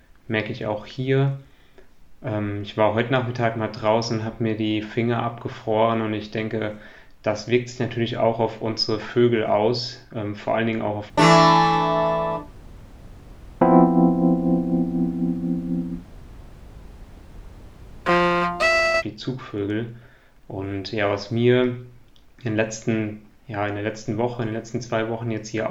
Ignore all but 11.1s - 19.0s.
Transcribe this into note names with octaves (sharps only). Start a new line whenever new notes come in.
E3 A3 D4
F3 B3 C4 E4
F3
E5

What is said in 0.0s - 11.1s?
merke ich auch hier. Ähm, ich war heute Nachmittag mal draußen, habe mir die Finger abgefroren und ich denke, das wirkt sich natürlich auch auf unsere Vögel aus, ähm, vor allen Dingen auch auf